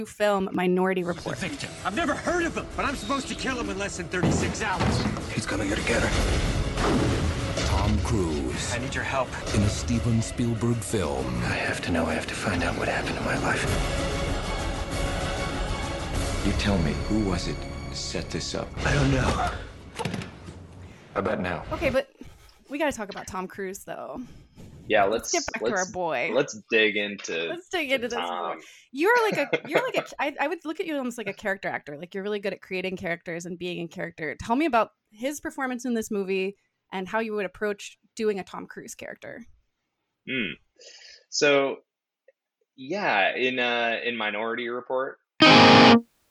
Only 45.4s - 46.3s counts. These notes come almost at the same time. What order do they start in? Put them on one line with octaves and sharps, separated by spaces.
D#4 C4 G#4 A#3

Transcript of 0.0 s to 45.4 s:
film Minority Report. Victim. I've never heard of him, but I'm supposed to kill him in less than 36 hours. He's gonna get her. Tom Cruise I need your help. in a Steven Spielberg film. I have to know. I have to find out what happened in my life. You tell me, who was it set this up? I don't know. How about now? Okay, but we got to talk about Tom Cruise, though. Yeah, let's get back to let's, our boy. Let's dig into Let's dig into this Tom. You're like a, you're like a, I, I would look at you almost like a character actor. Like you're really good at creating characters and being in character. Tell me about his performance in this movie and how you would approach doing a Tom Cruise character. Mm. So, yeah, in uh, in Minority Report,